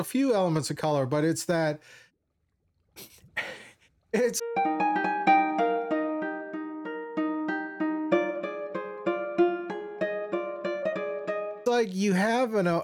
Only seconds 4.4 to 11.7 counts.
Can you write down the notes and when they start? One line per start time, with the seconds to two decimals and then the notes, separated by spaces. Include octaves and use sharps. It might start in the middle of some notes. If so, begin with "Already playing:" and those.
Already playing: A#4
4.56 G5
4.65 D#4
4.80 G#5
4.96 G4
5.04 G#5
5.27 D#4 G5
5.58 A#4 F5
5.91 D#4 D#5
6.22 G4
6.53 D#4
6.85 A#4
7.17 D#4
7.48 G4
7.80 D#4
8.11 F4 D5
8.43 G#4 D5
8.75 G#4 C5
9.06 F4 D5
9.38 F4
9.70 G#4
10.01 G#4 D#5
10.32 F4 D5
10.64 F4 D5
10.85 D#5
10.96 G#4 D5
11.27 G#4 D#5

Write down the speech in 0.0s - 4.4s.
a few elements of color, but it's that it's